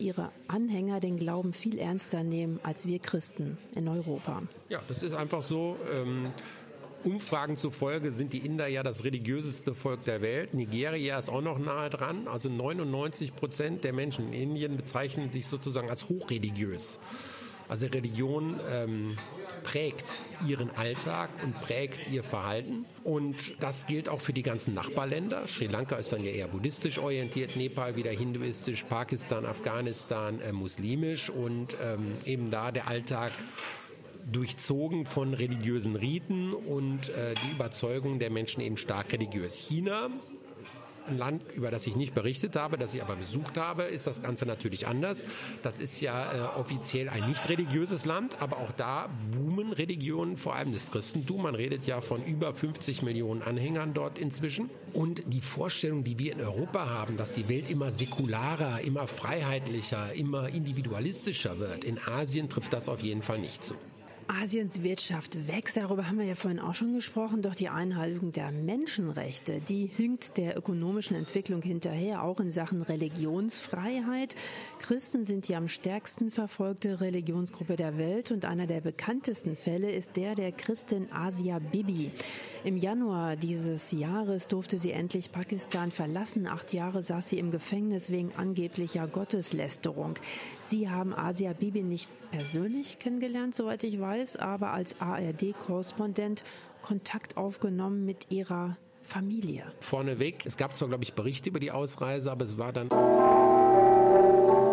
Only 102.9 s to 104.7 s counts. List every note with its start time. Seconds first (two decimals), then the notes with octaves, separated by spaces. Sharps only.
102.91 B2 A3 E4
103.18 C4
103.31 B2 A3 B3
103.50 C4
103.70 B2 G3
104.08 B2 G3
104.48 C3 E3 A3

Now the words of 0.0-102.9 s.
ihre Anhänger den Glauben viel ernster nehmen als wir Christen in Europa. Ja, das ist einfach so. Ähm Umfragen zufolge sind die Inder ja das religiöseste Volk der Welt. Nigeria ist auch noch nahe dran. Also 99 Prozent der Menschen in Indien bezeichnen sich sozusagen als hochreligiös. Also Religion ähm, prägt ihren Alltag und prägt ihr Verhalten. Und das gilt auch für die ganzen Nachbarländer. Sri Lanka ist dann ja eher buddhistisch orientiert, Nepal wieder hinduistisch, Pakistan, Afghanistan äh, muslimisch und ähm, eben da der Alltag durchzogen von religiösen Riten und äh, die Überzeugung der Menschen eben stark religiös. China ein Land, über das ich nicht berichtet habe, das ich aber besucht habe, ist das Ganze natürlich anders. Das ist ja äh, offiziell ein nicht religiöses Land, aber auch da boomen Religionen, vor allem das Christentum. Man redet ja von über 50 Millionen Anhängern dort inzwischen. Und die Vorstellung, die wir in Europa haben, dass die Welt immer säkularer, immer freiheitlicher, immer individualistischer wird, in Asien trifft das auf jeden Fall nicht zu. Asiens Wirtschaft wächst, darüber haben wir ja vorhin auch schon gesprochen, doch die Einhaltung der Menschenrechte, die hinkt der ökonomischen Entwicklung hinterher, auch in Sachen Religionsfreiheit. Christen sind die am stärksten verfolgte Religionsgruppe der Welt und einer der bekanntesten Fälle ist der der Christin Asia Bibi. Im Januar dieses Jahres durfte sie endlich Pakistan verlassen. Acht Jahre saß sie im Gefängnis wegen angeblicher Gotteslästerung. Sie haben Asia Bibi nicht persönlich kennengelernt, soweit ich weiß, aber als ARD-Korrespondent Kontakt aufgenommen mit ihrer Familie. Vorneweg, es gab zwar, glaube ich, Berichte über die Ausreise, aber es war dann